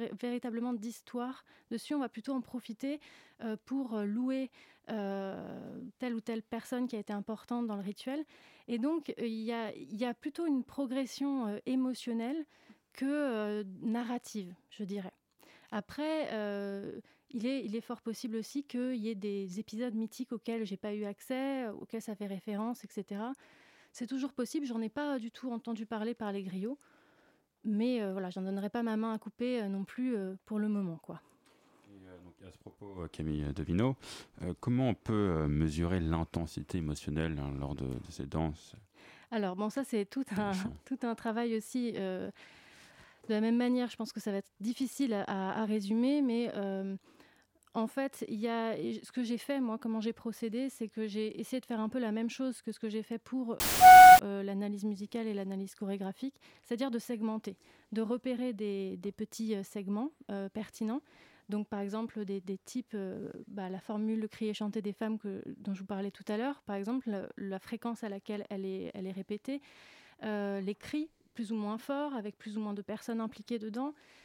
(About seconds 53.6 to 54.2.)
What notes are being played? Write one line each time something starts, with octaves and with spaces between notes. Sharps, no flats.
F#5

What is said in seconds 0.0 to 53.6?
véritablement d'histoire dessus, on va plutôt en profiter euh, pour louer telle ou telle personne qui a été importante dans le rituel, et donc il y a, y a, plutôt une progression émotionnelle que narrative, je dirais. Après, il, est, il est fort possible aussi qu'il y ait des épisodes mythiques auxquels j'ai pas eu accès, auxquels ça fait référence, etc. C'est toujours possible, j'en ai pas du tout entendu parler par les griots, mais euh, voilà, j'en donnerai pas ma main à couper euh, non plus euh, pour le moment, quoi. à ce propos, Camille Devino, comment on peut mesurer l'intensité émotionnelle hein, lors de, ces danses? Alors, bon, ça, c'est tout un, tout un travail aussi. de la même manière, je pense que ça va être difficile à, à résumer, mais en fait, il y a, ce que j'ai fait, moi, comment j'ai procédé, c'est que j'ai essayé de faire un peu la même chose que ce que j'ai fait pour